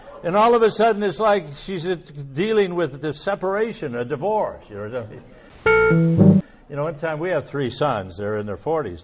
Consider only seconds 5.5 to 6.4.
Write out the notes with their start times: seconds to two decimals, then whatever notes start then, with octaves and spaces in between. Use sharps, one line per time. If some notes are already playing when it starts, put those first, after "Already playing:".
5.66 A#1 A4 F6 C#7
5.90 E3
6.17 G#2 D#3 F#3 G3